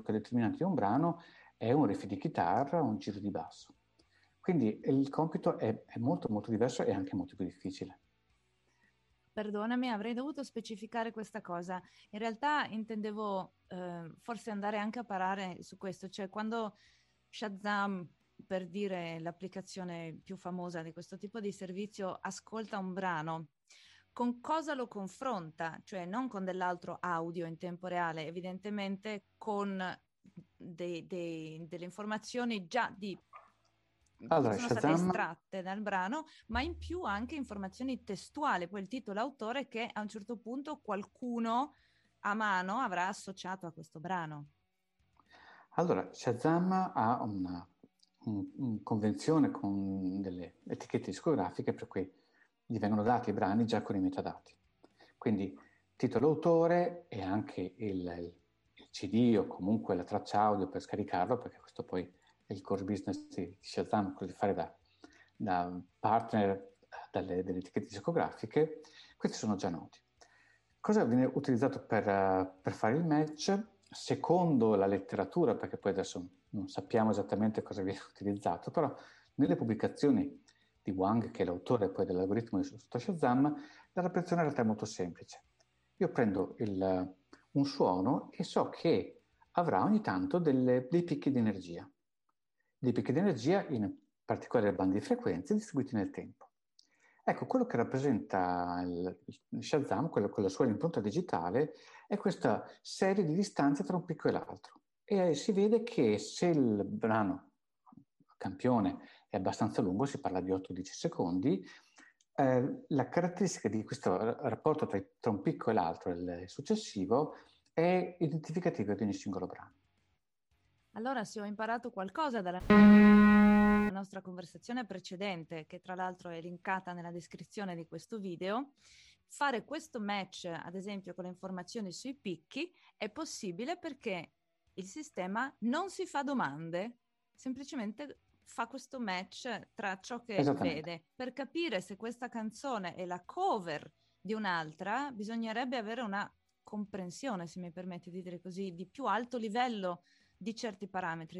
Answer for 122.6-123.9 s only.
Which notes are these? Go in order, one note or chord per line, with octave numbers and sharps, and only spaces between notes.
G#3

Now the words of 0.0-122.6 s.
che è determinante di un brano è un riff di chitarra o un giro di basso. Quindi il compito è, è molto molto diverso e anche molto più difficile. Perdonami, avrei dovuto specificare questa cosa. In realtà intendevo eh, forse andare anche a parare su questo, cioè quando Shazam, per dire l'applicazione più famosa di questo tipo di servizio, ascolta un brano, con cosa lo confronta, cioè non con dell'altro audio in tempo reale, evidentemente con dei, dei, delle informazioni già di allora, sono Shazam... state estratte dal brano, ma in più anche informazioni testuali, poi il titolo autore che a un certo punto qualcuno a mano avrà associato a questo brano. Allora, Shazam ha una, un, un convenzione con delle etichette discografiche per cui gli vengono dati i brani già con i metadati. Quindi titolo autore e anche il, il CD o comunque la traccia audio per scaricarlo, perché questo poi è il core business di Shazam, quello di fare da, da partner dalle, delle etichette discografiche, questi sono già noti. Cosa viene utilizzato per, per fare il match? Secondo la letteratura, perché poi adesso non sappiamo esattamente cosa viene utilizzato, però nelle pubblicazioni di Wang, che è l'autore poi dell'algoritmo di Shazam, la rappresentazione in realtà è molto semplice. Io prendo il, un suono e so che avrà ogni tanto delle, dei picchi di energia, dei picchi di energia in particolari bandi di frequenze distribuiti nel tempo. Ecco, quello che rappresenta il Shazam, quello con la sua impronta digitale, è questa serie di distanze tra un picco e l'altro. E si vede che se il brano campione è abbastanza lungo, si parla di 8-10 secondi, eh, la caratteristica di questo rapporto tra, tra un picco e l'altro, il successivo, è identificativa di ogni singolo brano. Allora, se ho imparato qualcosa dalla